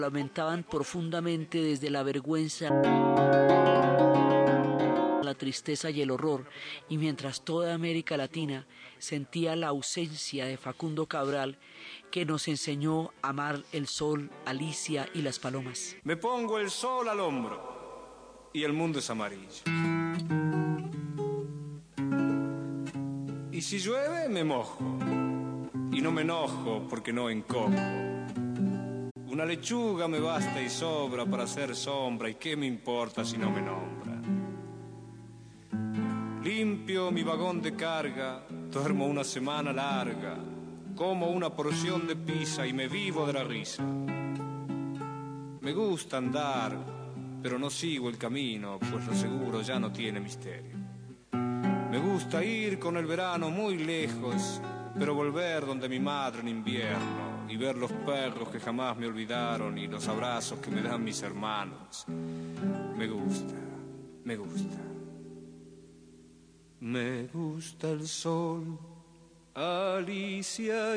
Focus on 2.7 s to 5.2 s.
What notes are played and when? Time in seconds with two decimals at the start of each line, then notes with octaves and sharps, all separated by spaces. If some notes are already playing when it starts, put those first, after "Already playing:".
Already playing: C#3 D#4
2.84 F#3 A#3
3.17 C#3 F#4
3.33 G#4
3.49 F3 G#3 F#4
3.66 C#4
3.75 C4
3.82 C#3 C#4
3.99 D#4
4.14 F3 G#3 C#4
4.30 C#4
4.47 C#3 C4
4.64 C4
4.79 F#3 A#3 D#4
4.96 F4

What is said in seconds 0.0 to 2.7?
lamentaban profundamente desde la vergüenza,